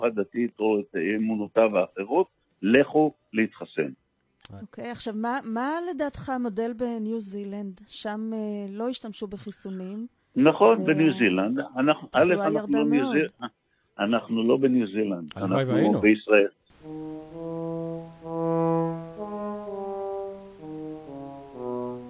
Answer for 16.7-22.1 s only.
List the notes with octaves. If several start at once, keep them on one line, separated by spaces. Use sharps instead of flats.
D#3
E3
E3
G#3
G3
D#3
C#3
B2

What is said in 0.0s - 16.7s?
הדתית או את אמונותיו האחרות, לכו להתחסן. אוקיי, עכשיו, מה, מה לדעתך המודל בניו זילנד? שם אה, לא השתמשו בחיסונים. נכון, אה, בניו זילנד, אנחנו, א', אנחנו לא ניו. זילנד, אנחנו לא בניו זילנד, אנחנו והיינו. בישראל.